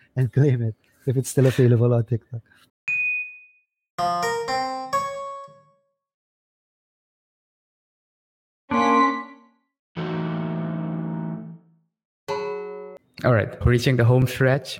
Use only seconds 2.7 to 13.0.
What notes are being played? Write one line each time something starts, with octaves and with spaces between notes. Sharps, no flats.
D#7
F3
A#4
C4
C#5
A#3 C#4 D4 C6 B6
E3 F#3 A3 D#4 F#4
F#3 G#4 A5 B5